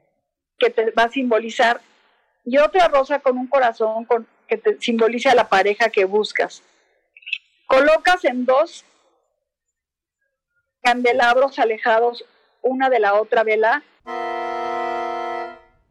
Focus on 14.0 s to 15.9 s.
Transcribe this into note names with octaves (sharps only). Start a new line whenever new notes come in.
B3 F4 A#4 E5 C6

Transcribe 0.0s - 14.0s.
que te va a simbolizar y otra rosa con un corazón con, que te simboliza la pareja que buscas. Colocas en dos candelabros alejados una de la otra vela